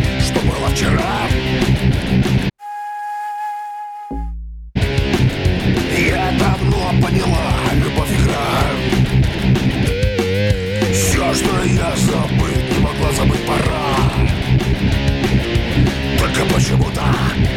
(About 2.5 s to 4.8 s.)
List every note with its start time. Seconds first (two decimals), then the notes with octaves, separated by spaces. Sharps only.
2.61 G#5
4.11 A1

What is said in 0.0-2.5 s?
что было вчера